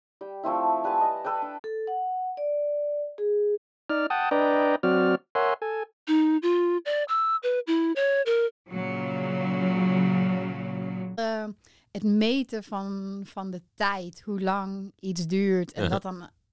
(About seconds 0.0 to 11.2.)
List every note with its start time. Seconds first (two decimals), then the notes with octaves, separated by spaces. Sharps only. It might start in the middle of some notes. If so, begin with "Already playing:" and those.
0.21 G3 G5
0.43 F3 A3 C4 E4
0.84 G3 B4 G#5 A5
1.01 D#5 A5
1.24 A4 B4 D5 G5
1.42 D4
1.64 A4
1.87 F#5
2.37 D5
3.18 G#4
3.90 D#4 D5 F6
4.10 F#5 G5 A5 D#6
4.31 D4 B4 D5 D#5 G5 A#5
4.83 F#3 C4 F#4 D5 F6
5.35 A#4 C#5 E5 F#5 G#5 C6
5.62 A4 G#5
6.08 D#4
6.42 F4
6.86 D5
7.08 E6
7.43 B4
7.67 E4
7.96 C#5
8.26 A#4
8.70 A#2 C#3 F#3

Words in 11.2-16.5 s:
eh, het meten van, van de tijd. Hoe lang iets duurt. En dat dan